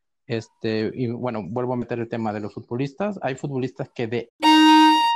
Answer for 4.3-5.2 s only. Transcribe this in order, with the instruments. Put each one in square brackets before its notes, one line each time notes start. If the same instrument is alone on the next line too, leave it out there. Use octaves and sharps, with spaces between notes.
[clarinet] D#4 [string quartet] A#5